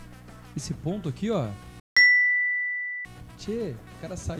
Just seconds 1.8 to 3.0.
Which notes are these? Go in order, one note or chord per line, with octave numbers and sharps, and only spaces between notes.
B6